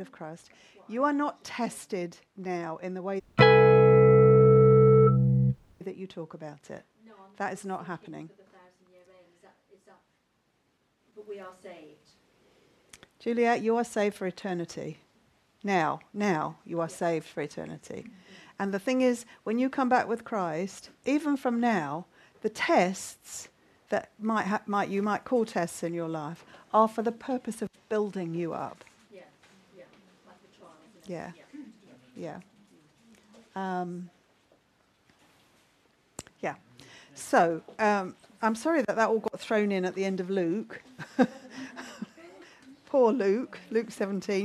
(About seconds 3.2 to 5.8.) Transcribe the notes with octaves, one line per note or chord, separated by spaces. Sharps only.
C2 A4 B4 G#5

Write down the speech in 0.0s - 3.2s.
of Christ. You are not tested now in the way